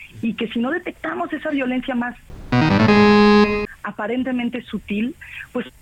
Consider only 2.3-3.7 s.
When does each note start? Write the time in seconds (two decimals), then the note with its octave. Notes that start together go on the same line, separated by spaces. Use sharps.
2.52 B2
2.61 D#3
2.70 G2
2.79 A2
2.88 G#3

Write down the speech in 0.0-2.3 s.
y que si no detectamos esa violencia más